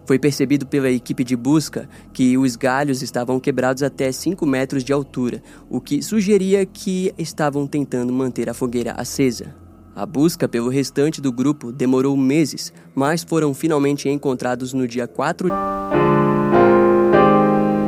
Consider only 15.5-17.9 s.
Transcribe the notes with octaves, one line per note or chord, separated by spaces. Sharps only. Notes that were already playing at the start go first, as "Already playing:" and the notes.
Already playing: G3 D4 G4 D5
D3 F3 G#3 D4
A#2 G#3 C4 F4 A#4
D#3 G#3 C4 G4 D5